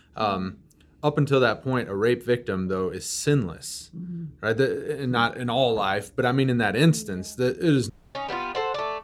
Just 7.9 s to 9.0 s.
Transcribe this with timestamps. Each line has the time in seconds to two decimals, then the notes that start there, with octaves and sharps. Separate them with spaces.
8.15 C#4 D#4
8.28 G3 B3 D4 F4
8.55 A4 C5 F#5
8.74 A3 D5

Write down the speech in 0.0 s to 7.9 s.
Um, up until that point, a rape victim, though, is sinless, right? The, and not in all life, but I mean, in that instance, that it is